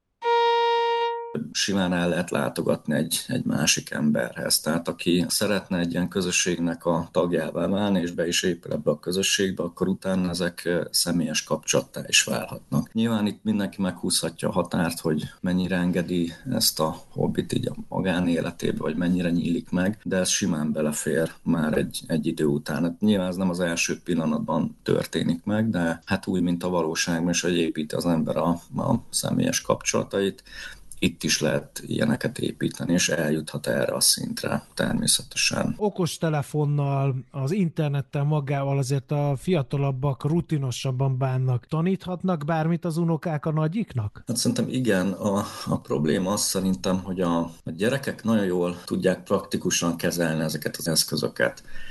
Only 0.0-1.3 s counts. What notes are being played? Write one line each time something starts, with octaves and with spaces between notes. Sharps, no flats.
A#4